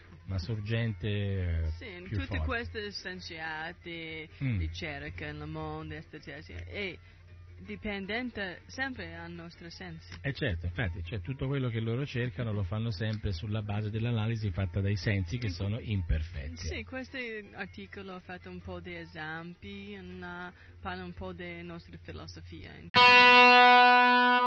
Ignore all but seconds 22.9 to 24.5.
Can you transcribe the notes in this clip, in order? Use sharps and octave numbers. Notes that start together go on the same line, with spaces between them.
B3